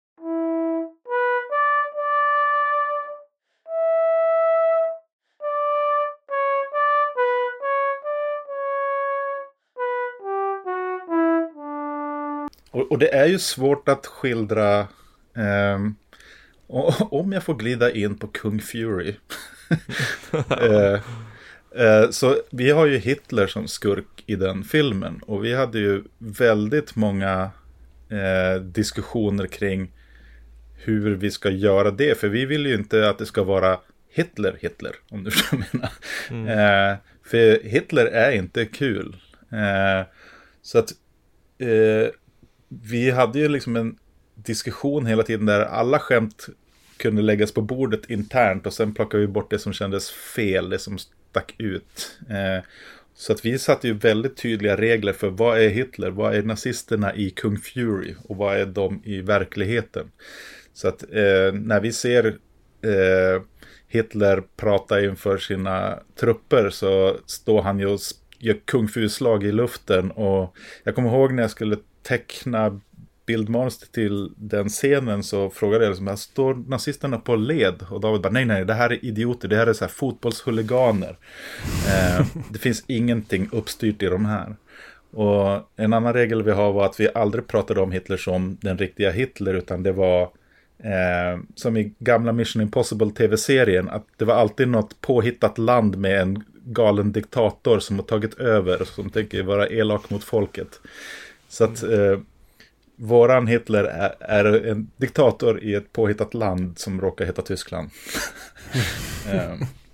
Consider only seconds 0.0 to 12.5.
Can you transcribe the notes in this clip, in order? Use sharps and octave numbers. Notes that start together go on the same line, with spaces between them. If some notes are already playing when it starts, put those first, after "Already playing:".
E4
B4
D5
D5
E5
D5
C#5
D5
B4
C#5
D5
C#5
B4
G4
F#4
E4
D4